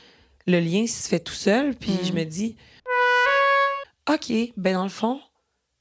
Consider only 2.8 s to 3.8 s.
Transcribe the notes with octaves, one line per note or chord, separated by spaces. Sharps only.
B4
C#5